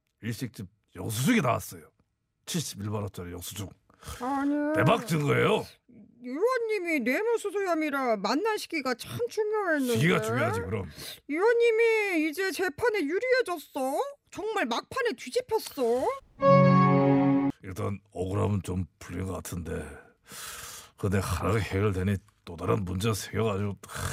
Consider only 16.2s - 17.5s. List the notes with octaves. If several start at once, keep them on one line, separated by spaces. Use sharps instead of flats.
C#3 F#3 C#4 C#5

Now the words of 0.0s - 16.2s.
일식집 영수증이 나왔어요. 71만 원짜리 영수증. 아니. 대박 증거예요. 의원님이 뇌물수수 혐의라 만난 시기가 참 중요했는데. 시기가 중요하지 그럼. 의원님이 이제 재판에 유리해졌어? 정말 막판에 뒤집혔어?